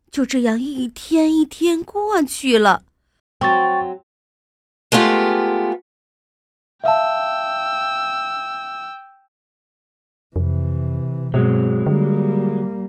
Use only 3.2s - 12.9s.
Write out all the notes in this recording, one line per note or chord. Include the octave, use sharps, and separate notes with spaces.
F#3 C4 G5 C#6 A6
G#3 A3 B3 F4 G4
E5 F5 G5 A5 E6
F2 C3 E3
G2 B2 F#3 G#3 C4
D3 G3 A#3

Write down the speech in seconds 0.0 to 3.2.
就这样一天一天过去了，